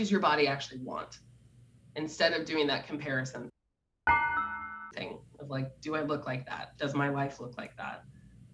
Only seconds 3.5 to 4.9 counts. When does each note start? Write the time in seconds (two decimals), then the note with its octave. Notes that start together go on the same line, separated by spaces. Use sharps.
4.07 A5 A#5 D6 F#6 C7
4.37 E6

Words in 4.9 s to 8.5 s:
thing of like, do I look like that? Does my life look like that?